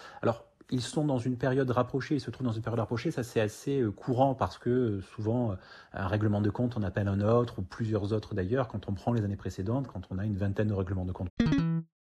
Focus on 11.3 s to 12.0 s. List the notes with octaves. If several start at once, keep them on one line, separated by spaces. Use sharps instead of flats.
A#3
D#3
C#4
E3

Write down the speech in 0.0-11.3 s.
Alors, ils sont dans une période rapprochée, ils se trouvent dans une période rapprochée, ça c'est assez euh, courant parce que euh, souvent euh, un règlement de compte on appelle un autre ou plusieurs autres d'ailleurs. Quand on prend les années précédentes, quand on a une vingtaine de règlements de compte